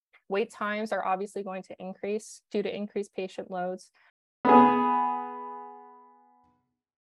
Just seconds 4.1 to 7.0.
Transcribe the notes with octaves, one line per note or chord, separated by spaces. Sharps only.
B3 G#4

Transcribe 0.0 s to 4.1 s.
Wait times are obviously going to increase due to increased patient loads